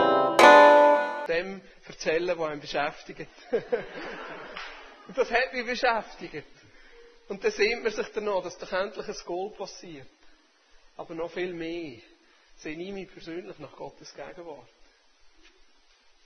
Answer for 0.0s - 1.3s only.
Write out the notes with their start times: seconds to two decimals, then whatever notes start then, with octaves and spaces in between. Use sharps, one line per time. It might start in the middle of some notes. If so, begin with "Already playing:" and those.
Already playing: C#3 E3 G3 C4
0.39 G#3 B3 D4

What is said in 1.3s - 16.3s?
dem erzählen, was einen beschäftigt. und das hat mich beschäftigt. Und dann sehnt man sich danach, dass doch endlich ein Goal passiert. Aber noch viel mehr sehe ich mich persönlich nach Gottes Gegenwart.